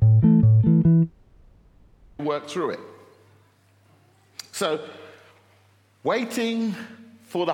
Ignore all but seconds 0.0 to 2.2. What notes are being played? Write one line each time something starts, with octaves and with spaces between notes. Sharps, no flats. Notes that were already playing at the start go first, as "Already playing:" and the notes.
A2
E3 A3
A2
E3 A3
E3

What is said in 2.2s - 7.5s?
work through it. So, waiting for the